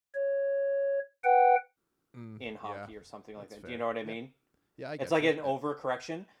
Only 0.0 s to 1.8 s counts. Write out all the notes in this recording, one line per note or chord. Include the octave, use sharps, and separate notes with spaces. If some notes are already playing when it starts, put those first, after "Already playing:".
C#5
B4 F#5 G5